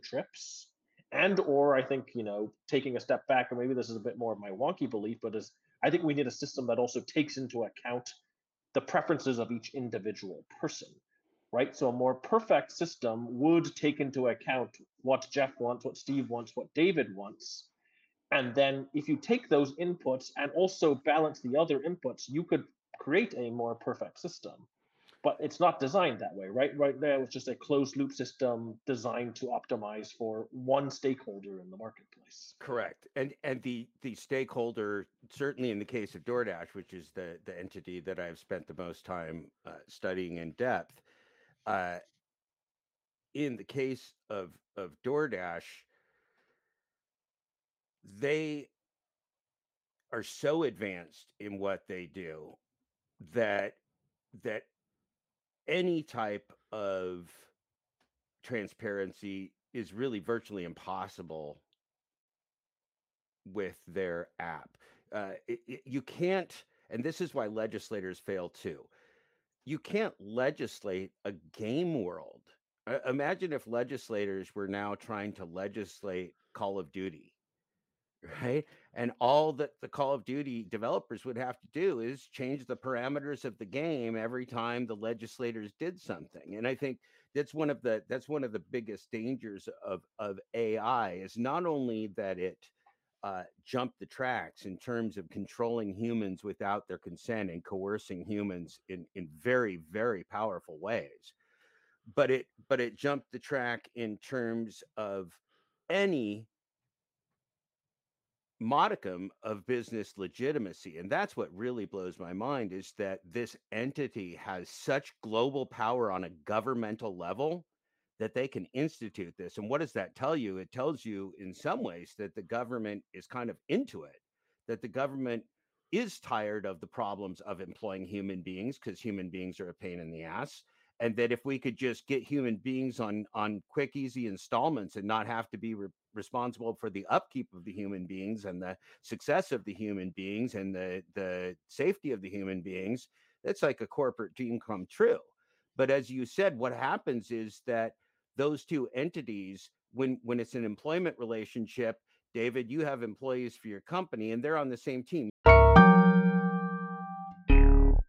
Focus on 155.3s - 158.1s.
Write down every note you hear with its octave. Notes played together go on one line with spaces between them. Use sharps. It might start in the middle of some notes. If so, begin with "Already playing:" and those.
C#2 G#2 A#4 E5 C#6 C#7
F3 F#3 G5 D6 G6
D1 C#3